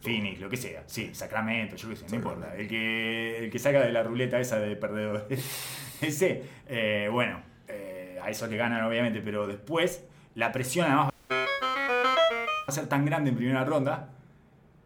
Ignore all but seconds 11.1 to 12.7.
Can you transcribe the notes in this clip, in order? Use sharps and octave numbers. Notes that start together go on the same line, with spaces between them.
C3
C#5
C4
C#4
B3
C4
E5
A#3
D#5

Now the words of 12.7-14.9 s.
a ser tan grande en primera ronda.